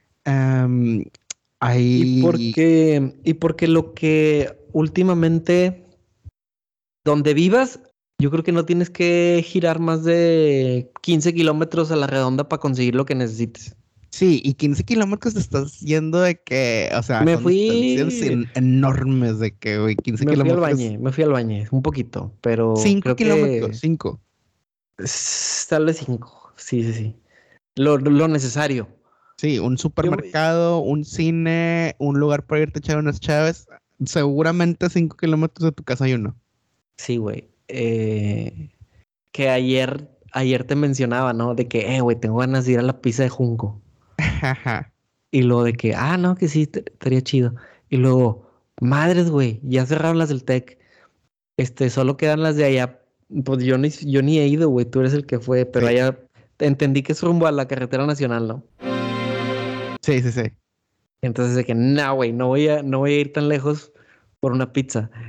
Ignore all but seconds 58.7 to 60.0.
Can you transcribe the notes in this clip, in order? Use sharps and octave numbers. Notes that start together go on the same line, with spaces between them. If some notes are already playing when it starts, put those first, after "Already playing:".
A#2 G3 C4 F4 C5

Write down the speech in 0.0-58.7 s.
em, hay... Y porque, y porque lo que últimamente, donde vivas, yo creo que no tienes que girar más de 15 kilómetros a la redonda para conseguir lo que necesites. Sí, y 15 kilómetros te estás yendo de que, o sea, Me fui- enormes de que, güey, 15 Me fui al kilómetros. bañe, me fui al bañe, un poquito, pero 5 creo kilómetros, que 5. s- tal vez 5. Sí, sí, sí. Lo, lo necesario. Sí, un supermercado, un cine, un lugar para irte a echar unas chaves. Seguramente 5 kilómetros de tu casa hay uno. Sí, güey. Eh, que ayer, ayer te mencionaba, ¿no? De que, eh, güey, tengo ganas de ir a la pizza de Junco. y luego de que, ah, no, que sí, estaría chido. Y luego, madres, güey, ya cerraron las del TEC. Este, solo quedan las de allá. Pues yo ni, yo ni he ido, güey, tú eres el que fue, pero allá entendí que es rumbo a la carretera nacional, ¿no?